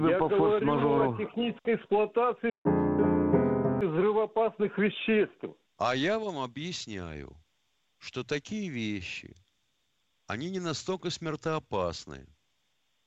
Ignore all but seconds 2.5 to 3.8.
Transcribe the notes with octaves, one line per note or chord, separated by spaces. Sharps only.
F2 D3 G#3
F2 D3 G#3
C3 G#3 B3
C3